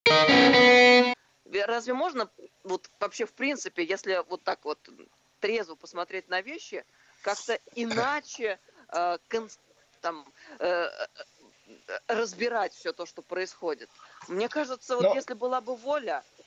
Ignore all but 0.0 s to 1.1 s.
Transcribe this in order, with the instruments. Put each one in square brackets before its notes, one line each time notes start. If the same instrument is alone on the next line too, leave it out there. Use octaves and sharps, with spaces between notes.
[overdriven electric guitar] A#4 D#5
B3 C#4
B3